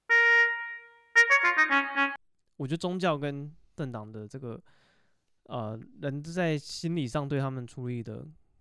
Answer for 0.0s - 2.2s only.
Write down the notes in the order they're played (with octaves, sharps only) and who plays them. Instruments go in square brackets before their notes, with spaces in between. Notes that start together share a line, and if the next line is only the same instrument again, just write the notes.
[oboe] A#4
A#4
C#5
F4
D#4
C#4
C#4